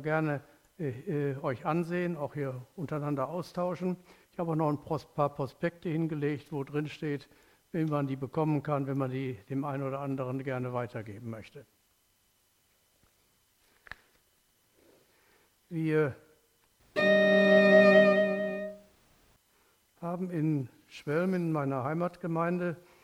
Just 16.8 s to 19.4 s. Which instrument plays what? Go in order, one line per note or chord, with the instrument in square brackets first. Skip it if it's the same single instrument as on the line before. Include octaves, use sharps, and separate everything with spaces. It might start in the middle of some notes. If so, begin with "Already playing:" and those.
[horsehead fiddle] G3 D#5